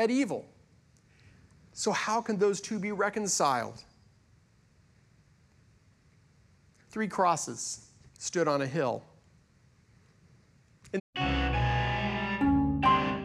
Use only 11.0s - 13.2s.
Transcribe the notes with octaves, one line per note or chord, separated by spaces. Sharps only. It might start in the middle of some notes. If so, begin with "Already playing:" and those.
C2 C#3 E3 F#4
B2 G3 G#5
G#3
F#1 D2 C#4
C3 G3 D4 G5 C6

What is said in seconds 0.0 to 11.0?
at evil. So, how can those two be reconciled? Three crosses stood on a hill. In